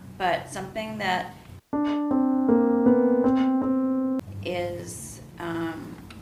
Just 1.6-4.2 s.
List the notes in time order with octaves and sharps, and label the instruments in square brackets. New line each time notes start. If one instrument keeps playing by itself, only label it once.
[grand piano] D4
C4
A#3
B3
C4
C4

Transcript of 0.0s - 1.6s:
But something that